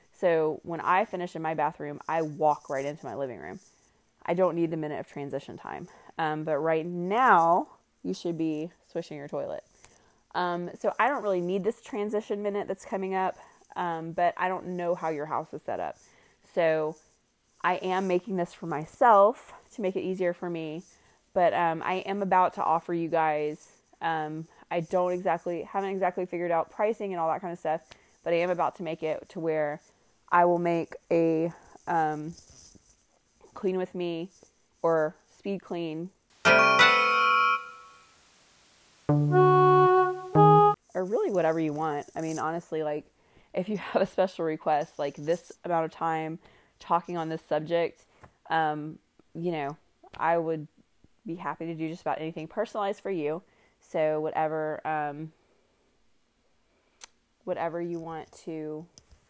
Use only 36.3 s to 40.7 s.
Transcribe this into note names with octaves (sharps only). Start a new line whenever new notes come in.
C3 G3 A3 F6 D7 D#7
C#6
B4 F#5 A5 E6
D3
F#4
D#3 G#4